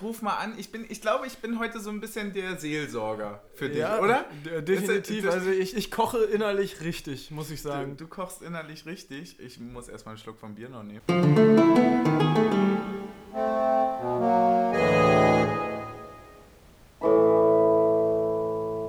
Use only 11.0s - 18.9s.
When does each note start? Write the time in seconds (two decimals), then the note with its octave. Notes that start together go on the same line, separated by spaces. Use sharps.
11.09 F3
11.23 D3
11.36 A3
11.57 E4
11.76 B3
12.05 D#3
12.20 G#4
12.35 A3
12.51 G3
13.33 A3 C4
13.98 B2
14.19 F#3 A#3
14.73 D2 A2 E3 G#4 D#5 G#5
17.01 A2 E3 B5